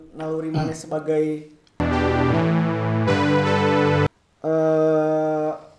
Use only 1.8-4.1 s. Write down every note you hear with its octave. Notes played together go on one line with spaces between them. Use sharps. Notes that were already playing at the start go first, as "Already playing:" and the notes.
Already playing: E2 B2 D4
G4
A2 E3
G2 D3 B4
A4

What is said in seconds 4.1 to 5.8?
eh